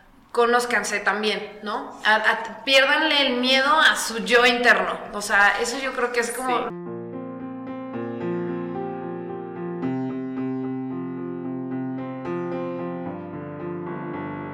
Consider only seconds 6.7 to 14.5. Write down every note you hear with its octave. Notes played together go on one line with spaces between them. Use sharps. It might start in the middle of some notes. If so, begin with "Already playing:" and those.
Already playing: F3
A#2
C4
C4
C4
A#2
F3
C4
G4
F3
G4
F3
C3
C3
C3
C3
F3
F3
C3
C3
C4
F3
C4
F3
G2
D3
F3
G1
G1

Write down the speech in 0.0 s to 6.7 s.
conózcanse también, ¿no? A, a- piérdanle el miedo a su yo interno. O sea, eso yo creo que es como, Sí.